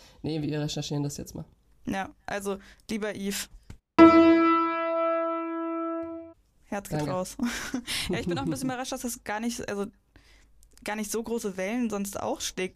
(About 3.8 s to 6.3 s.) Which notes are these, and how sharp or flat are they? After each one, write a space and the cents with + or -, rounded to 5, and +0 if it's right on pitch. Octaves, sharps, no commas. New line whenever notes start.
E4 +5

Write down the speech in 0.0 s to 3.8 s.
nee, wir recherchieren das jetzt mal. Ja, also lieber Yves,